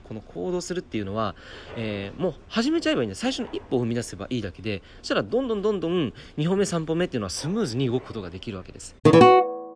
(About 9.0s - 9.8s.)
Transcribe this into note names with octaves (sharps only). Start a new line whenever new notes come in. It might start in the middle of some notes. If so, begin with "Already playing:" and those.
D#3
E3
F#4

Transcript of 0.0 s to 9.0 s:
この行動するっていうのは、えー、もう始めちゃえばいいんで最初の一歩を踏み出せばいいだけで、そしたらどんどんどんどん2歩目、3歩目っていうのはスムーズに動くことができるわけです。